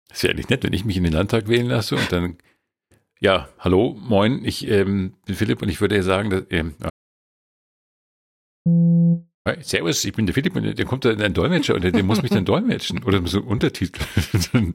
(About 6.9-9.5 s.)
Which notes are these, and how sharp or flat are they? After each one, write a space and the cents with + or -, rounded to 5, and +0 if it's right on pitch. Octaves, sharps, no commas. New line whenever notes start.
E3 +45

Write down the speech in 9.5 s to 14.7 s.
servus, ich bin der Philipp und dann kommt da ein Dolmetscher und der, der muss mich dann dolmetschen oder so Untertitel.